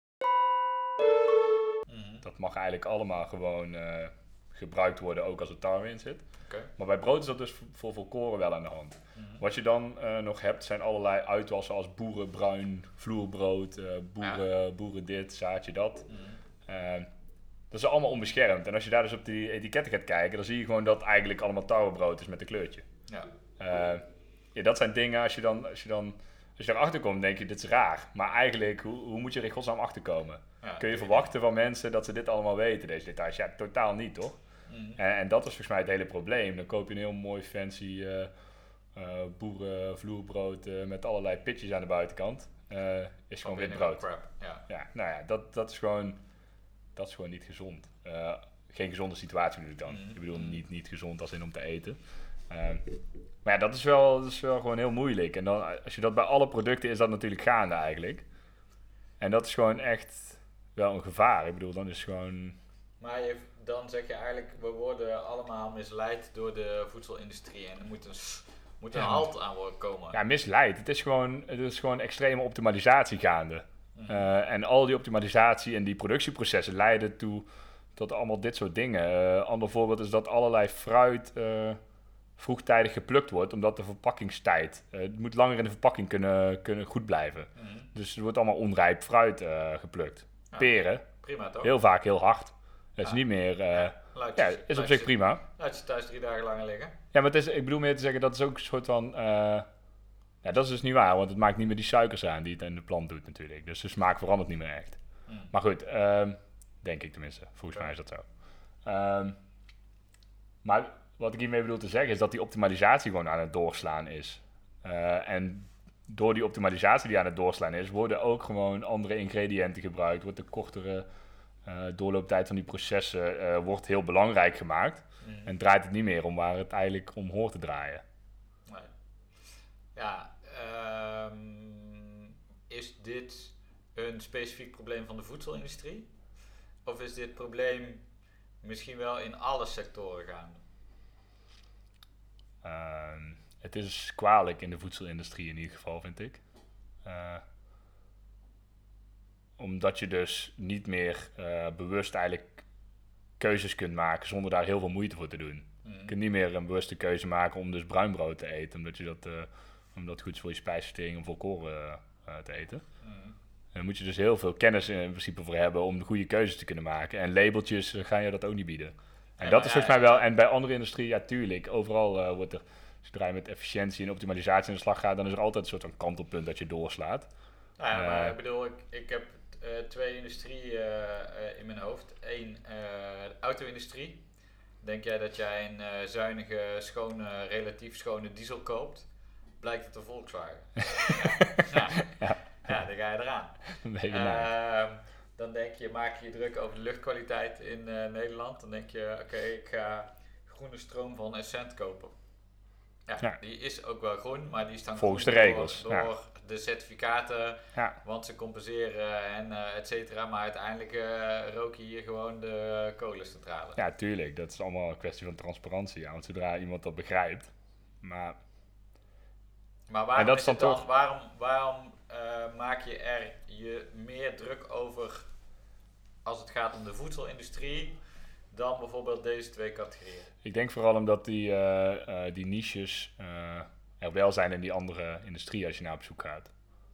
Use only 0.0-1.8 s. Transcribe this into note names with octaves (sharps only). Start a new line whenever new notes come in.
C5 B5
A4 A#4 D5
C#6